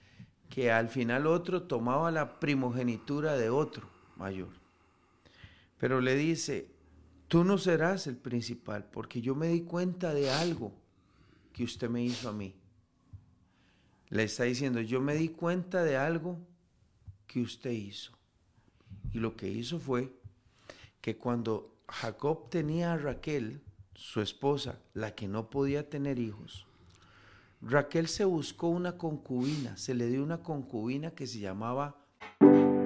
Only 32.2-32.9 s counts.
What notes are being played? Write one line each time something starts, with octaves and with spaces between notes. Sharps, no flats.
G2 D3 G3 B3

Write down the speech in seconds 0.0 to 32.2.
que al final otro tomaba la primogenitura de otro mayor. Pero le dice, tú no serás el principal, porque yo me di cuenta de algo que usted me hizo a mí. Le está diciendo, yo me di cuenta de algo que usted hizo. Y lo que hizo fue que cuando Jacob tenía a Raquel, su esposa, la que no podía tener hijos, Raquel se buscó una concubina, se le dio una concubina que se llamaba